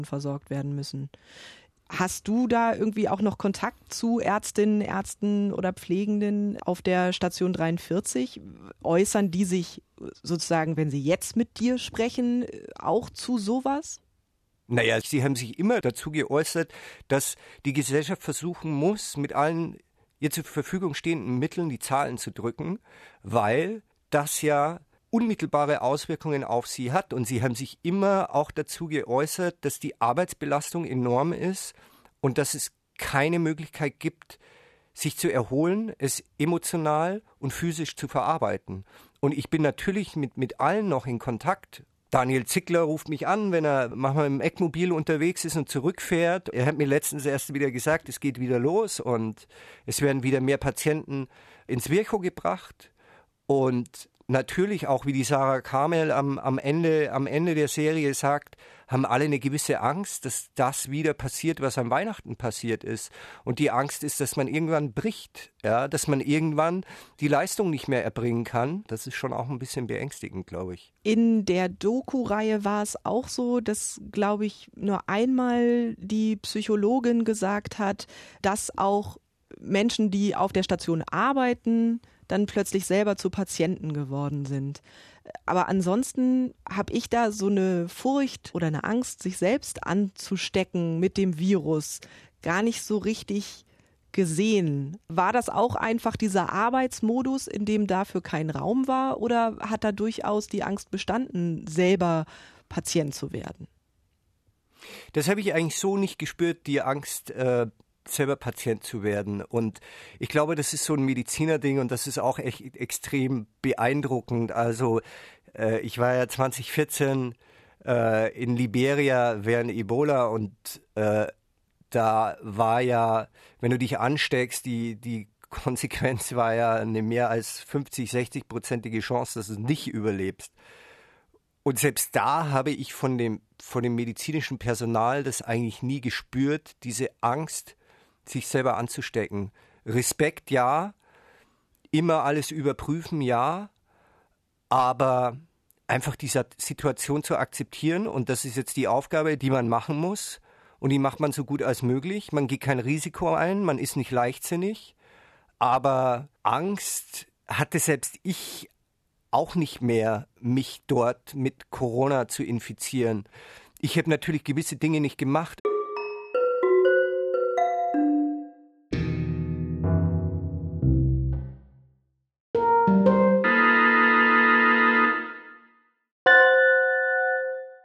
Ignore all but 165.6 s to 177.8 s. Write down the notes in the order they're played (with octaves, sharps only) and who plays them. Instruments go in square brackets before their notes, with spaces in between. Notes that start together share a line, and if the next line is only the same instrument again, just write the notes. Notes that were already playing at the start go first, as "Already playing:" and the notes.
[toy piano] G#4
A#5
B4
F#4
C5
B4
F5
D4
[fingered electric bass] E2 B2 D#3
[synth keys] F#2 E3
[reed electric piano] C2
[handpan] A#4
G3
C5
[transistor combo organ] A#3 D#4 F4 A4 B4
[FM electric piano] C5 F#5 F#6 A6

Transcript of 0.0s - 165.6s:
versorgt werden müssen. Hast du da irgendwie auch noch Kontakt zu Ärztinnen, Ärzten oder Pflegenden auf der Station 43? Äußern die sich sozusagen, wenn sie jetzt mit dir sprechen, auch zu sowas? Naja, sie haben sich immer dazu geäußert, dass die Gesellschaft versuchen muss, mit allen ihr zur Verfügung stehenden Mitteln die Zahlen zu drücken, weil das ja unmittelbare Auswirkungen auf sie hat. Und sie haben sich immer auch dazu geäußert, dass die Arbeitsbelastung enorm ist und dass es keine Möglichkeit gibt, sich zu erholen, es emotional und physisch zu verarbeiten. Und ich bin natürlich mit, mit allen noch in Kontakt Daniel Zickler ruft mich an, wenn er manchmal im Eckmobil unterwegs ist und zurückfährt. Er hat mir letztens erst wieder gesagt, es geht wieder los und es werden wieder mehr Patienten ins Virchow gebracht. Und natürlich auch, wie die Sarah Carmel am, am, Ende, am Ende der Serie sagt, haben alle eine gewisse Angst, dass das wieder passiert, was am Weihnachten passiert ist. Und die Angst ist, dass man irgendwann bricht, ja, dass man irgendwann die Leistung nicht mehr erbringen kann. Das ist schon auch ein bisschen beängstigend, glaube ich. In der Doku-Reihe war es auch so, dass, glaube ich, nur einmal die Psychologin gesagt hat, dass auch Menschen, die auf der Station arbeiten, dann plötzlich selber zu Patienten geworden sind. Aber ansonsten habe ich da so eine Furcht oder eine Angst, sich selbst anzustecken mit dem Virus, gar nicht so richtig gesehen. War das auch einfach dieser Arbeitsmodus, in dem dafür kein Raum war, oder hat da durchaus die Angst bestanden, selber Patient zu werden? Das habe ich eigentlich so nicht gespürt, die Angst, äh, selber Patient zu werden. Und ich glaube, das ist so ein Medizinerding und das ist auch echt extrem beeindruckend. Also äh, ich war ja 2014 äh, in Liberia während Ebola und äh, da war ja, wenn du dich ansteckst, die, die Konsequenz war ja eine mehr als 50, 60 prozentige Chance, dass du nicht überlebst. Und selbst da habe ich von dem, von dem medizinischen Personal das eigentlich nie gespürt, diese Angst, sich selber anzustecken. Respekt ja, immer alles überprüfen ja, aber einfach dieser Situation zu akzeptieren und das ist jetzt die Aufgabe, die man machen muss und die macht man so gut als möglich. Man geht kein Risiko ein, man ist nicht leichtsinnig, aber Angst hatte selbst ich auch nicht mehr, mich dort mit Corona zu infizieren. Ich habe natürlich gewisse Dinge nicht gemacht.